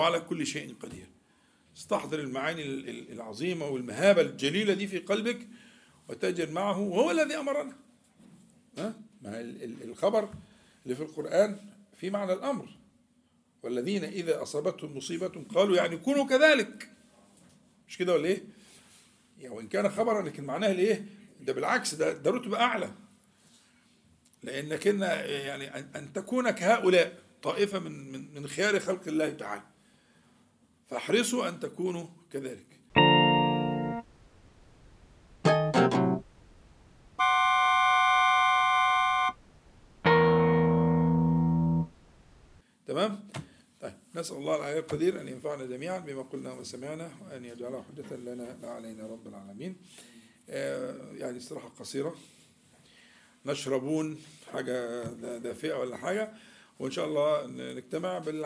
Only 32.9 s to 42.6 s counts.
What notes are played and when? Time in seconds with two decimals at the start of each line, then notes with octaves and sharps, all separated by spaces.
32.96 D3 F3 A#3 A#5
35.45 D#3 A4 D#5 G#5
35.74 C3 F3 F#3 A3 A#3 C4
35.91 A2 C3 F#3
37.19 F#5 C6 D6
40.05 E2 A#4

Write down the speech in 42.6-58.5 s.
تمام؟ طيب نسأل الله العلي القدير أن ينفعنا جميعا بما قلنا وسمعنا وأن يجعله حجة لنا لا علينا رب العالمين آه، يعني استراحة قصيرة نشربون حاجة دافئة ولا حاجة. وإن شاء الله نجتمع باللي